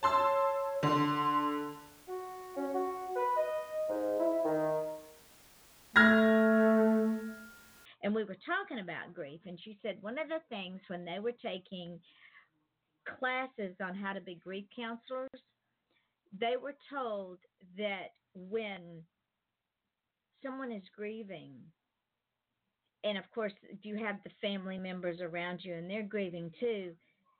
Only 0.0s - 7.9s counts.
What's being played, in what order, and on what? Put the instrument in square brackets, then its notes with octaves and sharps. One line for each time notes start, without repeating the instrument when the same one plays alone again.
[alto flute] C#5 [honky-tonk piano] A5 C6 E6
[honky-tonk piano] D3 [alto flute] C6
[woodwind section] F#4
C#4
F#4
B4
D#5
G#2
E4
D#3
[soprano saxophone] A3 [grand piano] F6 G#6 A#6